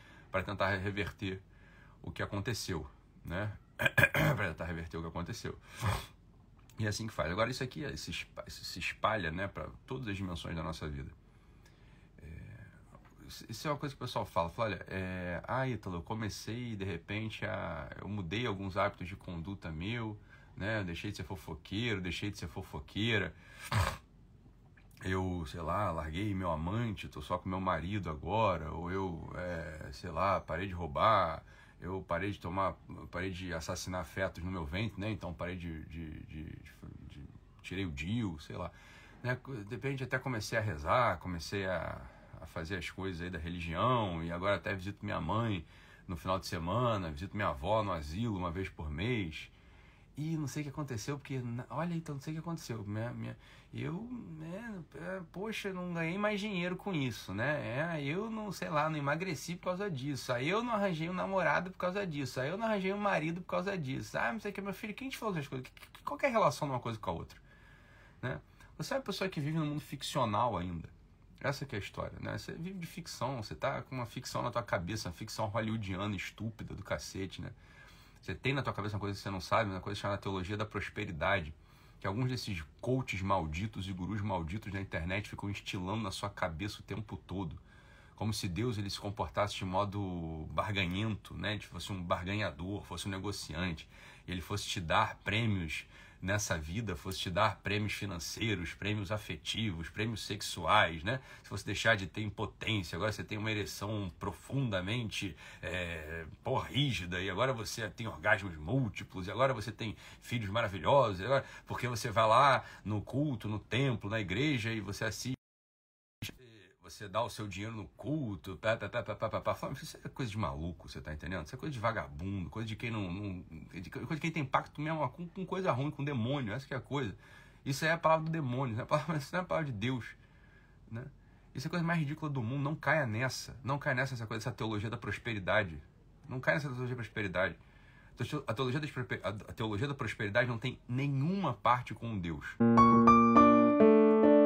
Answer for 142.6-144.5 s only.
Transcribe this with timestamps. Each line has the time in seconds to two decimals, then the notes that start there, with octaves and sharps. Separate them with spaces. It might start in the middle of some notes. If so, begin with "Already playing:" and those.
Already playing: A#2
142.77 C#6
142.92 A#2
143.07 D6
143.36 D4 D6
143.80 A3
144.23 D4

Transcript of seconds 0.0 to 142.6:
para tentar reverter o que aconteceu, né? para tentar reverter o que aconteceu. E é assim que faz. Agora, isso aqui se espalha, né, para todas as dimensões da nossa vida. Isso é uma coisa que o pessoal fala. Fala, olha, é, ah, Ítalo, eu comecei de repente a. Eu mudei alguns hábitos de conduta meu, né? Eu deixei de ser fofoqueiro, deixei de ser fofoqueira. eu, sei lá, larguei meu amante, tô só com meu marido agora, ou eu, é, sei lá, parei de roubar, eu parei de tomar, parei de assassinar fetos no meu ventre, né? Então parei de, de, de, de, tirei o DIU, sei lá. Né? De repente até comecei a rezar, comecei a, a fazer as coisas aí da religião, e agora até visito minha mãe no final de semana, visito minha avó no asilo uma vez por mês. E não sei o que aconteceu, porque, olha, então não sei o que aconteceu. Minha, minha, eu, né, é, poxa, não ganhei mais dinheiro com isso, né? É, eu não, sei lá, não emagreci por causa disso. Aí eu não arranjei um namorado por causa disso. Aí eu não arranjei um marido por causa disso. Ah, não sei o que, meu filho, quem te falou essas coisas? Qual é a relação de uma coisa com a outra? Né? Você é uma pessoa que vive num mundo ficcional ainda. Essa que é a história, né? Você vive de ficção, você tá com uma ficção na tua cabeça, uma ficção hollywoodiana, estúpida do cacete, né? Você tem na tua cabeça uma coisa que você não sabe, uma coisa chamada teologia da prosperidade, que alguns desses coaches malditos e gurus malditos na internet ficam instilando na sua cabeça o tempo todo. Como se Deus ele se comportasse de modo barganhento, né? De fosse um barganhador, fosse um negociante, e ele fosse te dar prêmios nessa vida fosse te dar prêmios financeiros, prêmios afetivos, prêmios sexuais, né? Se você deixar de ter impotência, agora você tem uma ereção profundamente é, pô, rígida, e agora você tem orgasmos múltiplos, e agora você tem filhos maravilhosos, agora, porque você vai lá no culto, no templo, na igreja, e você assiste você dá o seu dinheiro no culto, pá, pá, pá, pá, pá, pá, pá. Isso é coisa de maluco, você tá entendendo? Isso é coisa de vagabundo, coisa de quem não. não de, coisa de quem tem pacto mesmo com, com coisa ruim, com demônio, essa que é a coisa. Isso é a palavra do demônio, isso, é palavra, isso não é a palavra de Deus. Né? Isso é a coisa mais ridícula do mundo. Não caia nessa. Não caia nessa essa coisa, essa teologia da prosperidade. Não caia nessa teologia da prosperidade. A teologia, da, a teologia da prosperidade não tem nenhuma parte com Deus.